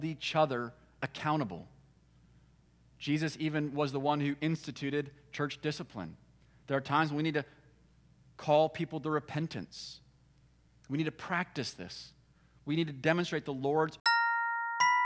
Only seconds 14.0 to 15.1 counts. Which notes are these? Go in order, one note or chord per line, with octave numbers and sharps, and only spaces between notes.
A#5 F6 A#6
B5 B6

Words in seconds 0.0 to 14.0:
each other accountable. Jesus even was the one who instituted church discipline. There are times when we need to call people to repentance. We need to practice this. We need to demonstrate the Lord's